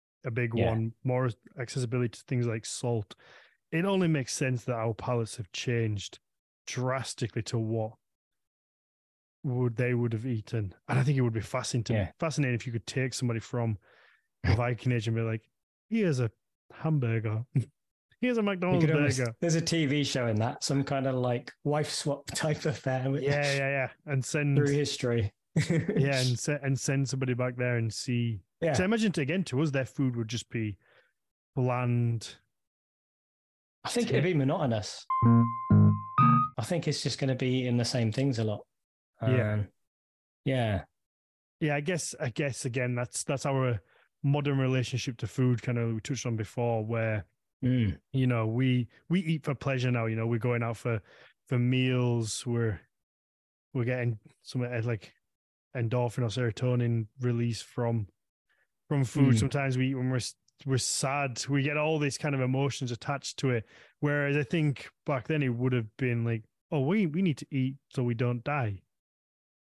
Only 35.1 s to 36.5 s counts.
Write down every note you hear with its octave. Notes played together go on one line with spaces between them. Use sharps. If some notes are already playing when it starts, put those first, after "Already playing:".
Already playing: C6
A#2 A#3
G#2 D#3 G#3
C3 D#3 A#3 D#6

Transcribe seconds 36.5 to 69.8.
I think it's just going to be eating the same things a lot. Um, yeah. Yeah, Yeah, I guess I guess again that's that's our modern relationship to food, kind of we touched on before, where Mm. you know we we eat for pleasure now. You know, we're going out for for meals. We're we're getting some uh, like endorphin or serotonin release from from food. Mm. Sometimes we eat when we're we're sad, we get all these kind of emotions attached to it. Whereas I think back then it would have been like, oh, we we need to eat so we don't die.